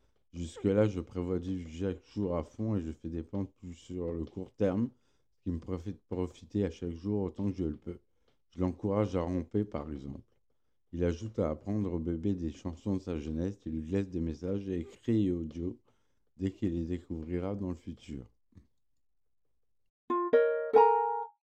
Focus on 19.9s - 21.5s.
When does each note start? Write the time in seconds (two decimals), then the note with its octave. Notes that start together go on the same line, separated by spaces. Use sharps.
20.10 F4
20.33 A#4 C#5 D#5
20.73 A4 A#4 G#5 A#5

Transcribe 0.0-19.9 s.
Jusque-là, je prévois de vivre chaque jour à fond et je fais des plans plus sur le court terme, ce qui me profite profiter à chaque jour autant que je le peux. Je l'encourage à romper, par exemple. Il ajoute à apprendre au bébé des chansons de sa jeunesse, il lui laisse des messages écrits et audio dès qu'il les découvrira dans le futur.